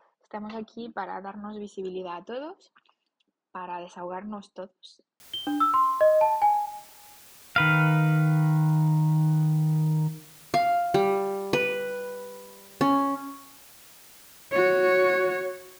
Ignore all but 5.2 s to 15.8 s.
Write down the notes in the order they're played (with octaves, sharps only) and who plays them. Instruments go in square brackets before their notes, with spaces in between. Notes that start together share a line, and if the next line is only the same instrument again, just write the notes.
[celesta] G7
D4
E6
C6
D#5
A5
G#5
[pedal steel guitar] D#3 B4 F5
[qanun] F5
G3
B4
C#4
[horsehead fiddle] F#4 C#5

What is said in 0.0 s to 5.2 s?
Estamos aquí para darnos visibilidad a todos, para desahogarnos todos,